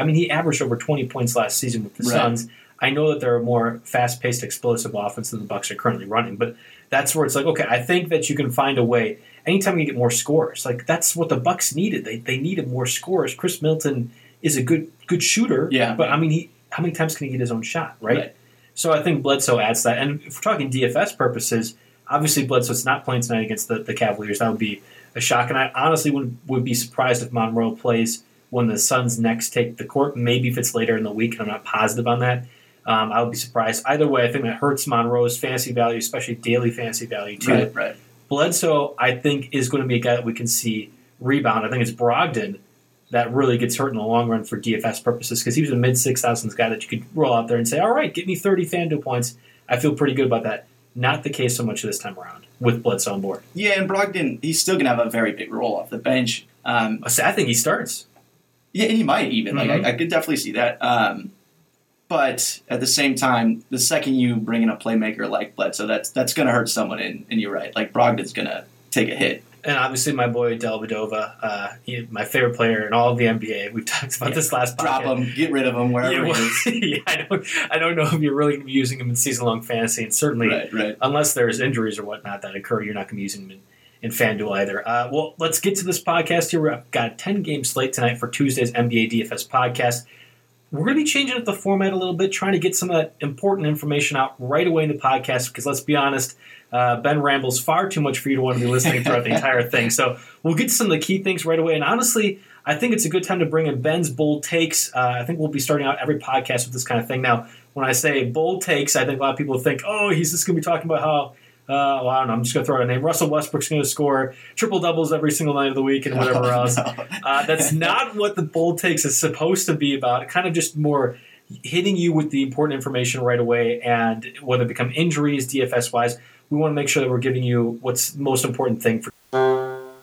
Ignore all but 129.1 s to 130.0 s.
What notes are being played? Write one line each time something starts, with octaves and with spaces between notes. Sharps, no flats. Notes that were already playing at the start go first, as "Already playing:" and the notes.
C3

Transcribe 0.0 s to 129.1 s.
I mean, he averaged over twenty points last season with the Right. Suns. I know that they're a more fast-paced, explosive offense than the Bucks are currently running, but that's where it's like, okay, I think that you can find a way. Anytime you get more scores, like that's what the Bucks needed. They they needed more scores. Khris Middleton is a good good shooter, Yeah. but I mean, he how many times can he get his own shot, right? Right. So I think Bledsoe adds that. And if we're talking DFS purposes, obviously Bledsoe's not playing tonight against the, the Cavaliers. That would be a shock. And I honestly would would be surprised if Monroe plays when the Suns next take the court. Maybe if it's later in the week, and I'm not positive on that. Um, I would be surprised. Either way, I think that hurts Monroe's fantasy value, especially daily fantasy value too. right, right. Bledsoe, I think, is going to be a guy that we can see rebound. I think it's Brogdon that really gets hurt in the long run for DFS purposes because he was a mid six thousands guy that you could roll out there and say, "All right, get me thirty FanDuel points." I feel pretty good about that. Not the case so much this time around with Bledsoe on board. Yeah, and Brogdon, he's still gonna have a very big role off the bench. Um, I think he starts. yeah, and he might even Mhm. like I, I could definitely see that. Um, but at the same time, the second you bring in a playmaker like Bledsoe, that's that's gonna hurt someone. And, and you're right, like Brogdon's gonna take a hit. And obviously, my boy Dellavedova, uh, he, my favorite player in all of the NBA. We've talked about this last Drop podcast. him, get rid of him wherever Yeah, he is. well, yeah, I don't, I don't know if you're really going to be using him in season long fantasy, and certainly Right, right. unless there's injuries or whatnot that occur, you're not going to be using them in, in FanDuel either. Uh, well, let's get to this podcast here. We've got a 10 game slate tonight for Tuesday's NBA DFS podcast. We're going to be changing up the format a little bit, trying to get some of that important information out right away in the podcast because let's be honest, uh, Ben rambles far too much for you to want to be listening throughout the entire thing. So we'll get to some of the key things right away. And honestly, I think it's a good time to bring in Ben's bold takes. Uh, I think we'll be starting out every podcast with this kind of thing. Now, when I say bold takes, I think a lot of people think, oh, he's just going to be talking about how Uh, well, I don't know. I'm just going to throw out a name. Russell Westbrook's going to score triple doubles every single night of the week and whatever Oh, else. no. Uh, that's not what the bold takes is supposed to be about. It kind of just more hitting you with the important information right away, and whether it become injuries, DFS wise, we want to make sure that we're giving you what's the most important thing for